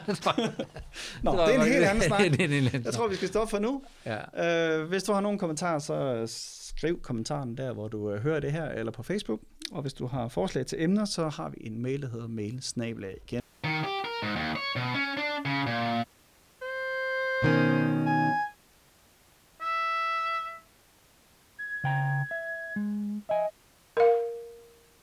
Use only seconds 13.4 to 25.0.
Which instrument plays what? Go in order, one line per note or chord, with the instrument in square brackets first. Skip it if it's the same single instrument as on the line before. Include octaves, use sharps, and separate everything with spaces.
[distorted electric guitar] D#3
G4
A#4
G#2
D#2
C#5
B2
C#4
D4
C#3
A#2
[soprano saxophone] C5
[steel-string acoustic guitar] B2 D#3 C#4
[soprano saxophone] G#5
[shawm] E5
[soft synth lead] G#6
[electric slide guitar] C#3 G5 A#5
E5
G#3
[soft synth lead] D#5 [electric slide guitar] E5 G#5
[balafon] A#4 F5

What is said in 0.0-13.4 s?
Det tror. Nå, tror det er en helt anden snak. det er en Jeg tror, vi skal stoppe for nu. Ja. Øh, hvis du har nogle kommentarer, så skriv kommentaren der, hvor du øh, hører det her, eller på Facebook. Og hvis du har forslag til emner, så har vi en mail, der hedder mail